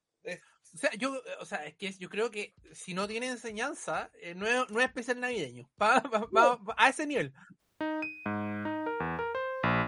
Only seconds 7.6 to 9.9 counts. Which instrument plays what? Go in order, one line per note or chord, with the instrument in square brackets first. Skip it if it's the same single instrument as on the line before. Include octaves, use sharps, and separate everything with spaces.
[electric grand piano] D#4
D#7
G#2
D#4
A#4
E2
A#4
C5
A#1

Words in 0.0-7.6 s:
Eh. O sea, yo, o sea, es que yo creo que si no tiene enseñanza, eh, no, es, no, es, especial navideño, a ese nivel.